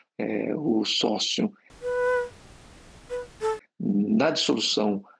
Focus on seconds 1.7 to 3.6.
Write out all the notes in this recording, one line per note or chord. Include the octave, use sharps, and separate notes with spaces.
B4
B4
A4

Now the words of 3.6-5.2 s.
na dissolução